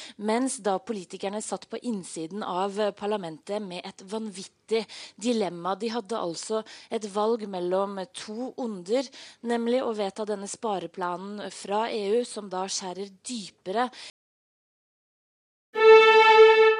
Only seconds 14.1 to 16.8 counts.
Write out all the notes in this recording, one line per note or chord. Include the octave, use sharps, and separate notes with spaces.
A4